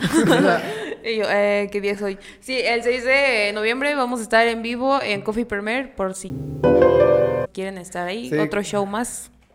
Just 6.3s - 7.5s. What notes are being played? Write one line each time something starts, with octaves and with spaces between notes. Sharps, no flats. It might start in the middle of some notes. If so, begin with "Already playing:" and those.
Already playing: E1 D2 D3 G3 C4
E2 B2 G3 D4 F4 B4
C5
D5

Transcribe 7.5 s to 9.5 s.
quieren estar ahí. Sí. Otro show más.